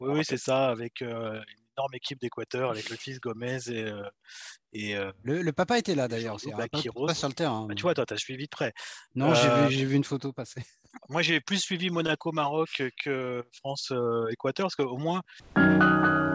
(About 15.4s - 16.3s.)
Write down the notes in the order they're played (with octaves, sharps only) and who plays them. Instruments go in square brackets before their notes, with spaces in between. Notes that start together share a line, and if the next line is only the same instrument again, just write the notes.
[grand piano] F#2 D#3 F6 G#6
D#6 F#6
D#6 F#6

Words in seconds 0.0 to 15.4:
Oui, oui c'est ça, avec euh, une énorme équipe d'Équateur, avec le fils Gomez et, euh, et euh, le, le, papa était là d'ailleurs aussi. Bah, pas, pas sur le terrain. Bah, tu vois, toi, tu as suivi de près. Non, euh, j'ai vu, vu, une photo passer. Moi, j'ai plus suivi Monaco-Maroc que France-Équateur, parce qu'au moins,